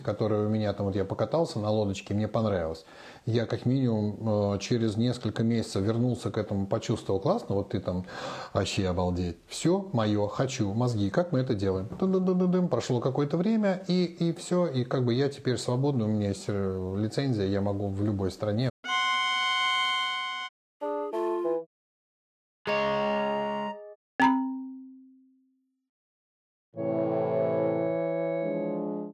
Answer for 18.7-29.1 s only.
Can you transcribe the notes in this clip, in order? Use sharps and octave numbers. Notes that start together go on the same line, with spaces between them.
F#5 C6
D4 G#4
A3 F4
E3
G#3 G#4 C#5 D#5 A#5
C4 A#5 B5
A2 C3 E3 C#5
F3 G#3 D4